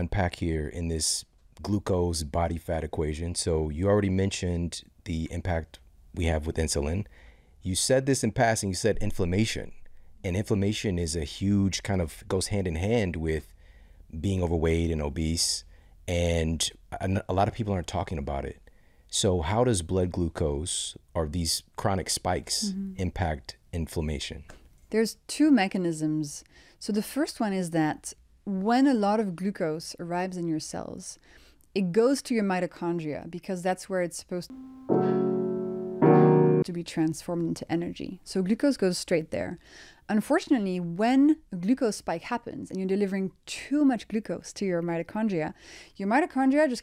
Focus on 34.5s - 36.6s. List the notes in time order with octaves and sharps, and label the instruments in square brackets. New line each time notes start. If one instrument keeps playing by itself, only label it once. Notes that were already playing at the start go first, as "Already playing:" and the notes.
Already playing: [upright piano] C4
C#3 F#3 A3
C3 D#3 F#3 A#3 D4